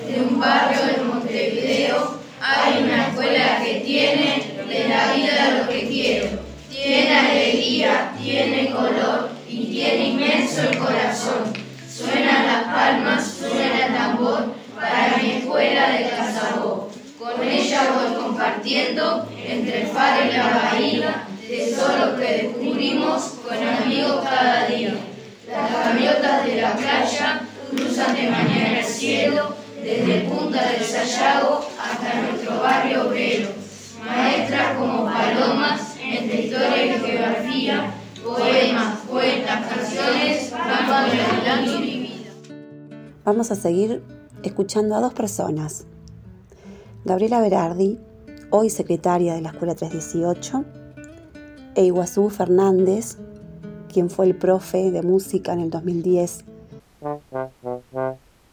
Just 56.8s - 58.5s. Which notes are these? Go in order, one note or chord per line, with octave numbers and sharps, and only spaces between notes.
D3
C3
B2
C3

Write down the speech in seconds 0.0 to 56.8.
de un barrio de Montevideo hay una escuela que tiene de la vida lo que quiero. Tiene alegría, tiene color y tiene inmenso el corazón. Suenan las palmas, suena el tambor para mi escuela de Casabó. Con ella voy compartiendo entre el faro y la bahía tesoros que descubrimos con amigos cada día. Las gaviotas de la playa cruzan de mañana el cielo desde Punta del Sayago hasta nuestro barrio obrero. Maestras como palomas entre historia y geografía, poemas, poetas, canciones van adelante mi vida. Vamos a seguir escuchando a dos personas. Gabriela Berardi, hoy secretaria de la Escuela 318, e Iguazú Fernández, quien fue el profe de música en el 2010,